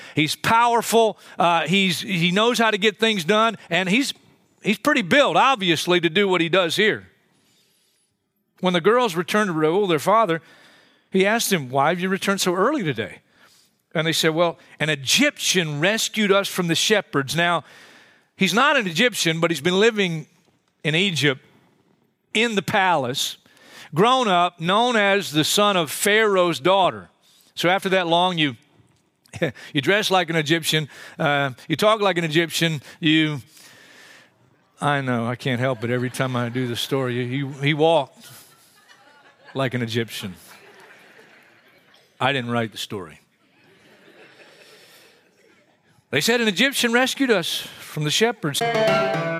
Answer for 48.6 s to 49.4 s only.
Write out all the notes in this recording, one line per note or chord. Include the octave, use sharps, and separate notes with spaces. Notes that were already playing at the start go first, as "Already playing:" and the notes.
A#3
A3
G3
E3